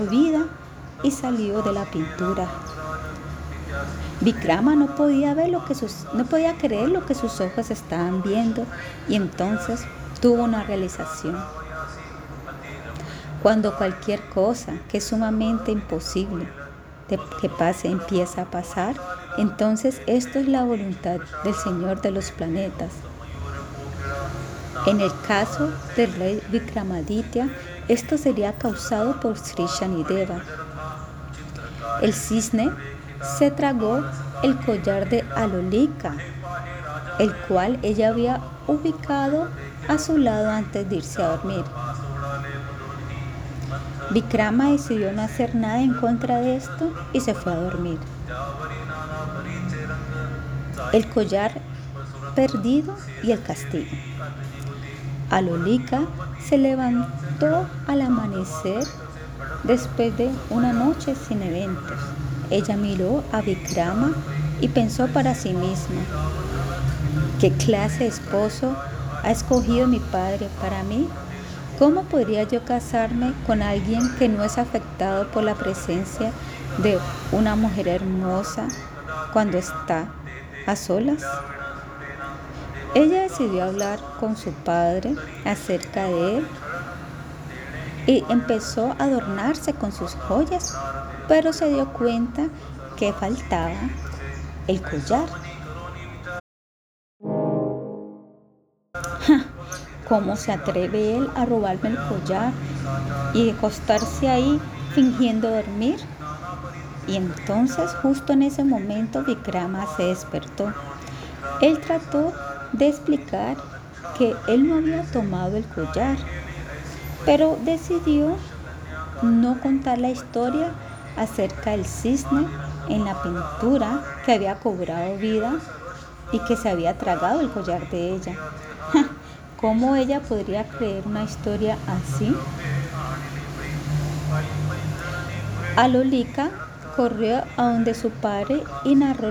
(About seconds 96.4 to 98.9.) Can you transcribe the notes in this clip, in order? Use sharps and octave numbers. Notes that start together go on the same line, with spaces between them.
E2 C3 D#3 G#3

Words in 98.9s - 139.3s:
¿Cómo se atreve él a robarme el collar y acostarse ahí fingiendo dormir? Y entonces justo en ese momento Vikrama se despertó. Él trató de explicar que él no había tomado el collar, pero decidió no contar la historia acerca del cisne en la pintura que había cobrado vida y que se había tragado el collar de ella. ¿Cómo ella podría creer una historia así? Alolika corrió a donde su padre y narró